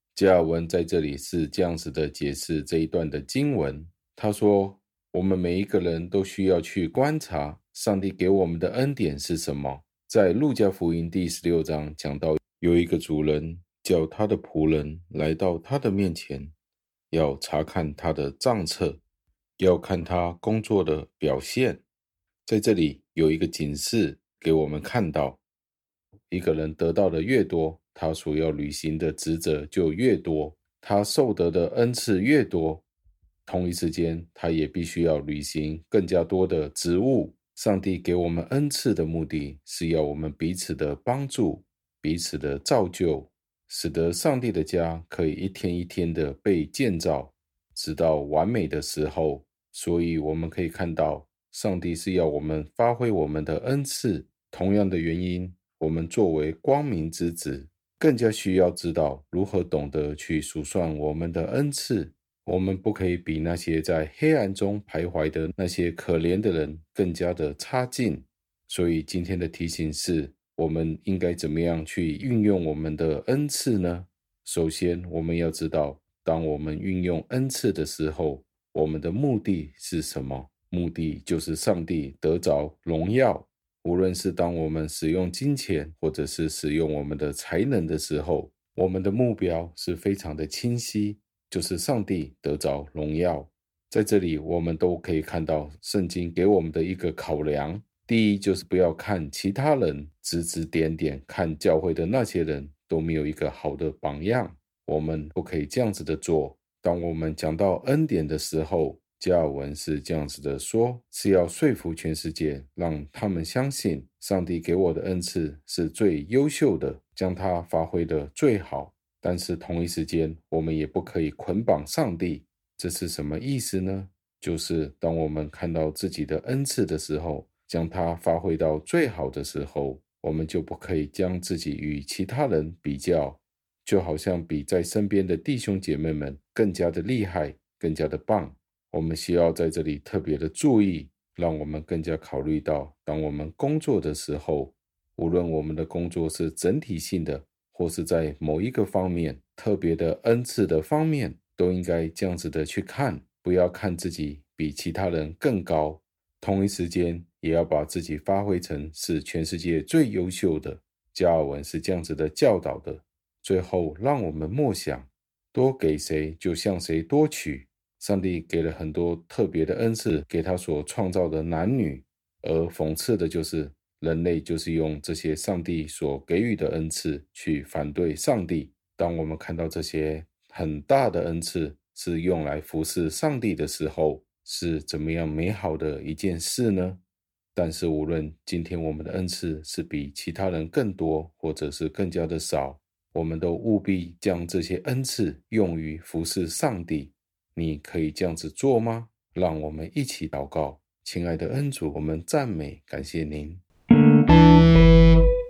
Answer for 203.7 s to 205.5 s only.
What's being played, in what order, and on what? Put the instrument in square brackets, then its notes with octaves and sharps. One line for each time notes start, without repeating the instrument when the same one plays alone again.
[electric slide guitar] D3 A3 A#3
[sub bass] C#2 [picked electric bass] E3 [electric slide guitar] D4 A5
[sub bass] G1 [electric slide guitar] B4